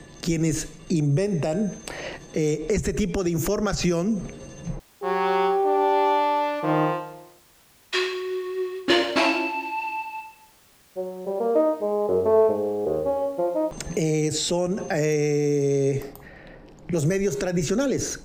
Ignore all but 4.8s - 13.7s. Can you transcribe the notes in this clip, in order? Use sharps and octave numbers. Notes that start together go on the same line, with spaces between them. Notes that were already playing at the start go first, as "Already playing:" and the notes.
F#3 G4
D4
D#3 F3
F#4
C#4 F4 A#4 D5
C#4 E4 F4 A5
F#3
G3
A#3
D#4
G#3
F#2
A3
G#2
D#2
C#4
F3
D#4